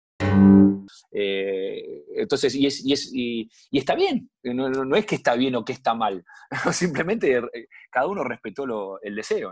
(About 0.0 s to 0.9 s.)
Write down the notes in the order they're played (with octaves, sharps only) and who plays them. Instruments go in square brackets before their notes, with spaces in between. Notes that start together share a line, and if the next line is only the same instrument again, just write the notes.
[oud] D2 G2 C#3